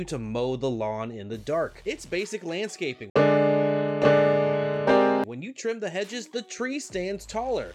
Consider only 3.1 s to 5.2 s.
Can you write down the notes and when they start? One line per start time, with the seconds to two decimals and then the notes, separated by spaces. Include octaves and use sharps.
3.16 D3 G#3 D4
4.02 D3 G#3 D4
4.87 G#3 C4 G4 A#4 D5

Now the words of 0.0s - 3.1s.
to mow the lawn in the dark. It's basic landscaping.